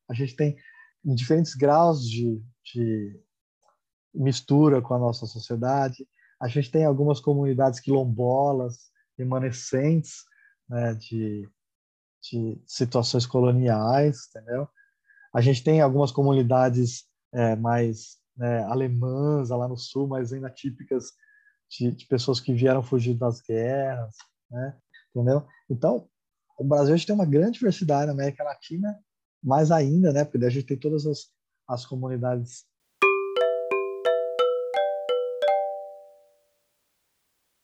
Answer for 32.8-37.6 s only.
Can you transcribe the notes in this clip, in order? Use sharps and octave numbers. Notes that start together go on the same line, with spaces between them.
G4 D6
B4 E5
G4
B4 E5
B4 E6
D5 G5
B4
D5
G5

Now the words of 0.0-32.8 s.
A gente tem em diferentes graus de, de mistura com a nossa sociedade. A gente tem algumas comunidades quilombolas, remanescentes né, de, de situações coloniais, entendeu? A gente tem algumas comunidades é, mais né, alemãs lá no sul, mas ainda típicas de, de, pessoas que vieram fugir das guerras, né? Entendeu? Então, o Brasil a gente tem uma grande diversidade na América Latina, mais ainda, né? Porque a gente tem todas as, as comunidades